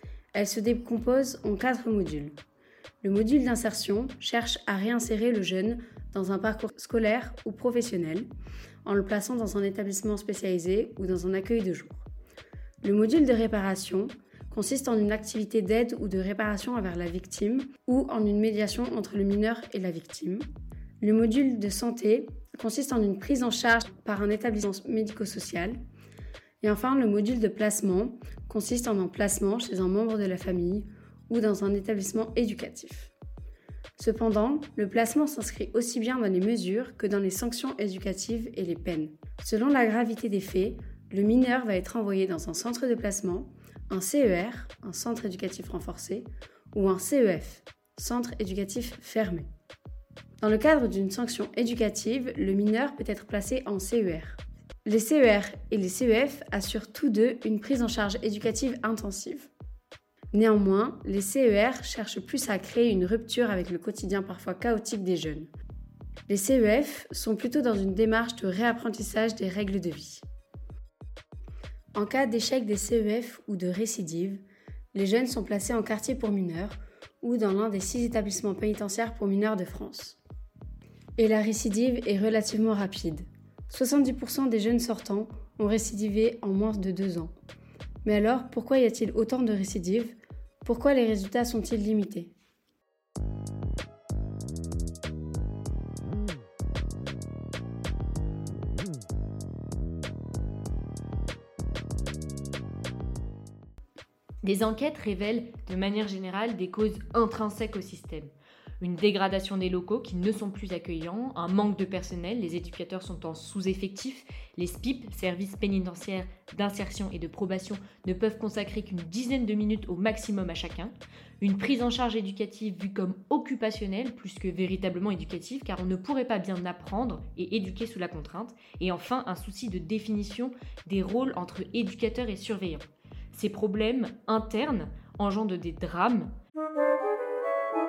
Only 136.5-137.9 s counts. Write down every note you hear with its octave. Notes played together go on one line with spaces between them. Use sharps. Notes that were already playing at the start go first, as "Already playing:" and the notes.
D#4
D4 C5 D5
G#4 G5
B4
C#5 E5 C#6
D#4 E4 A4 G#5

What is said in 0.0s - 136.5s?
Elle se décompose en quatre modules. Le module d'insertion cherche à réinsérer le jeune dans un parcours scolaire ou professionnel en le plaçant dans un établissement spécialisé ou dans un accueil de jour. Le module de réparation consiste en une activité d'aide ou de réparation envers la victime ou en une médiation entre le mineur et la victime. Le module de santé consiste en une prise en charge par un établissement médico-social. Et enfin, le module de placement consiste en un placement chez un membre de la famille ou dans un établissement éducatif. Cependant, le placement s'inscrit aussi bien dans les mesures que dans les sanctions éducatives et les peines. Selon la gravité des faits, le mineur va être envoyé dans un centre de placement, un CER, un centre éducatif renforcé, ou un CEF, centre éducatif fermé. Dans le cadre d'une sanction éducative, le mineur peut être placé en CER. Les CER et les CEF assurent tous deux une prise en charge éducative intensive. Néanmoins, les CER cherchent plus à créer une rupture avec le quotidien parfois chaotique des jeunes. Les CEF sont plutôt dans une démarche de réapprentissage des règles de vie. En cas d'échec des CEF ou de récidive, les jeunes sont placés en quartier pour mineurs ou dans l'un des six établissements pénitentiaires pour mineurs de France. Et la récidive est relativement rapide. 70% des jeunes sortants ont récidivé en moins de deux ans. Mais alors, pourquoi y a-t-il autant de récidives? Pourquoi les résultats sont-ils limités? Des enquêtes révèlent de manière générale des causes intrinsèques au système une dégradation des locaux qui ne sont plus accueillants, un manque de personnel, les éducateurs sont en sous-effectif, les SPIP, services pénitentiaires d'insertion et de probation, ne peuvent consacrer qu'une dizaine de minutes au maximum à chacun, une prise en charge éducative vue comme occupationnelle plus que véritablement éducative car on ne pourrait pas bien apprendre et éduquer sous la contrainte, et enfin un souci de définition des rôles entre éducateurs et surveillants. Ces problèmes internes engendrent des drames